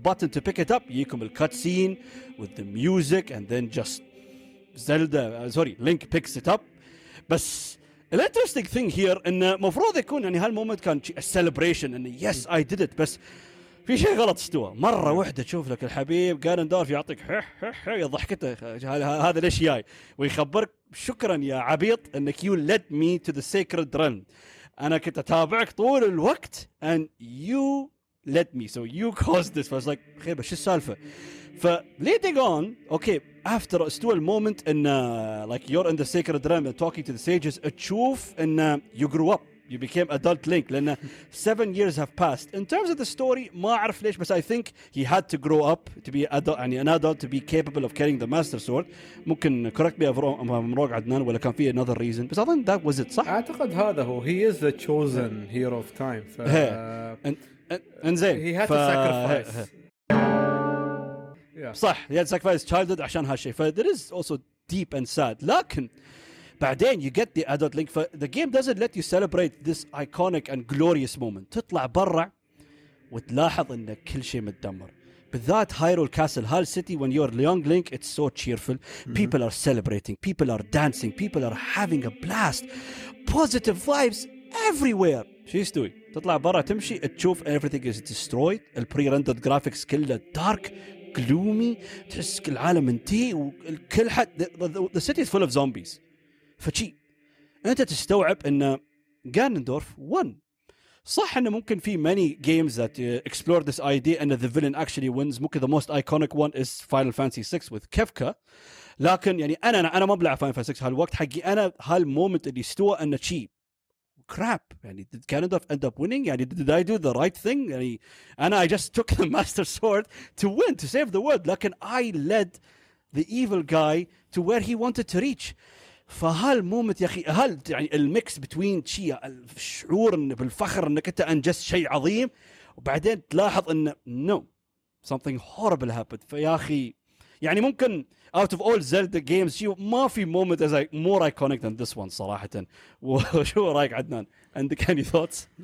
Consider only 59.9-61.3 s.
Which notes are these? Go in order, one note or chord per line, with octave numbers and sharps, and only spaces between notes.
C#3 A3 A#3 D4 G4 D5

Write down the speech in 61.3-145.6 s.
yeah. صح he had to sacrifice childhood عشان هالشيء ف there is also deep and sad لكن بعدين you get the adult link ف the game doesn't let you celebrate this iconic and glorious moment تطلع برا وتلاحظ ان كل شيء متدمر بالذات هايرول كاسل هال سيتي when you're young link it's so cheerful people are celebrating people are dancing people are having a blast positive vibes everywhere شو يستوي تطلع برا تمشي تشوف everything is destroyed البري رندرد جرافيكس كله دارك gloomy تحس كل العالم انتهي وكل حد the, the, the city is full of zombies فشي انت تستوعب ان جانندورف 1 صح انه ممكن في many games that uh, explore this idea and the villain actually wins ممكن the most iconic one is Final Fantasy 6 with كيفكا لكن يعني انا انا, أنا ما بلعب Final Fantasy 6 هالوقت حقي انا هالمومنت اللي استوى انه شي crap يعني did Ganondorf end up winning يعني did I do the right thing يعني انا I just took the master sword to win to save the world لكن I led the evil guy to where he wanted to reach فهالمومنت يا أخي هل يعني ال mix between شي الشعور بالفخر إنك أنت أنجزت شيء عظيم وبعدين تلاحظ انه no something horrible happened فيا أخي يعني ممكن out of all Zelda games شي ما في as like more iconic than this one صراحة وشو رأيك عدنان؟ عندك any thoughts؟